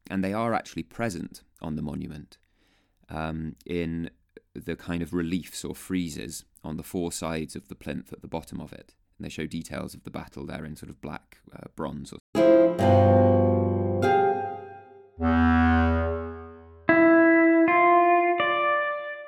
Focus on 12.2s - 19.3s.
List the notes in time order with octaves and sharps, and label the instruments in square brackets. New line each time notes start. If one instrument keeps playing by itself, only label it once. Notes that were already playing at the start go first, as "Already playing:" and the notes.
[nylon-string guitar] F3 E4 G#4
G2 B2 F3
G4 G#4 F5
[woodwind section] E2
[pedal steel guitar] E4
F4
D5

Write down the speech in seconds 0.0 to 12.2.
And they are actually present on the monument um, in the kind of reliefs or friezes on the four sides of the plinth at the bottom of it. And they show details of the battle there in sort of black uh, bronze or